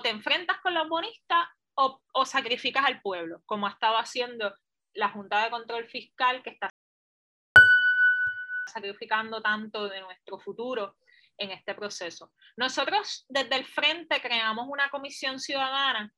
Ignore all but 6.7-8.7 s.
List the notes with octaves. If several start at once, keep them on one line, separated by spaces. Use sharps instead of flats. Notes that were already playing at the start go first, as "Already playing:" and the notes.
F#6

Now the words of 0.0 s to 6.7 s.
te enfrentas con los bonistas o, o sacrificas al pueblo, como ha estado haciendo la Junta de Control Fiscal, que está